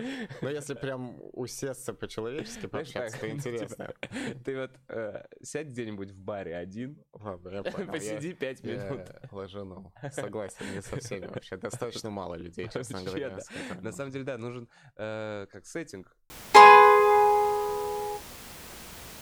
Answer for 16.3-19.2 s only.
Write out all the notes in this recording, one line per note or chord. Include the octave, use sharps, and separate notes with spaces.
G#4 B4 C6